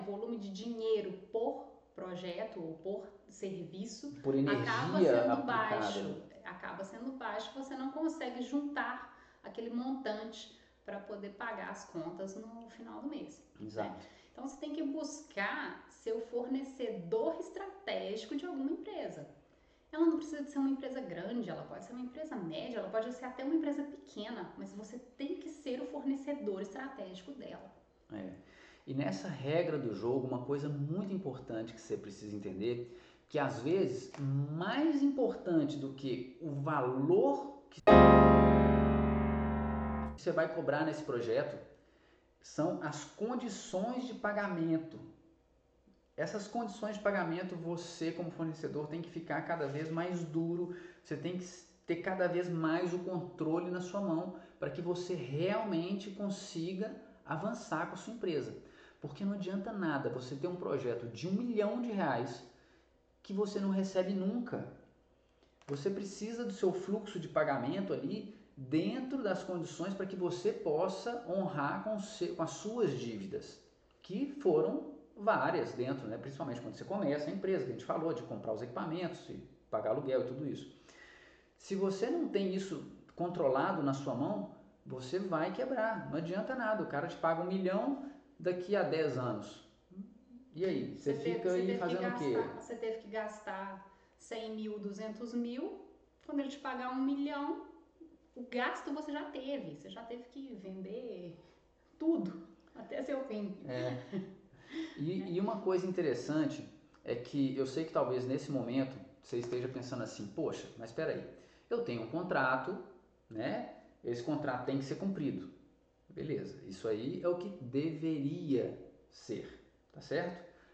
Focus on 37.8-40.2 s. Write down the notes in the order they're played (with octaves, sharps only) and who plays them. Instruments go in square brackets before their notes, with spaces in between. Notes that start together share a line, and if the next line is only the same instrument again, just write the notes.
[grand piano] D2 G3 C4 F4 G#4 D#5